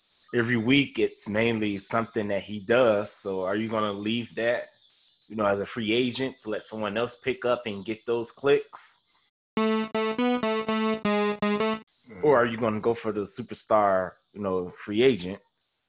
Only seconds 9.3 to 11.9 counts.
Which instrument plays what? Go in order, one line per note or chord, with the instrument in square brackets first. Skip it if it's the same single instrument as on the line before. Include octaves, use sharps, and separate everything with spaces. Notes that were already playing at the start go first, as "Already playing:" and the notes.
[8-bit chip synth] A3
A3
B3
A3
A3
G#3
G#3
A3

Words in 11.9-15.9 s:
Mm-hmm. Or are you going to go for the superstar, you know, free agent?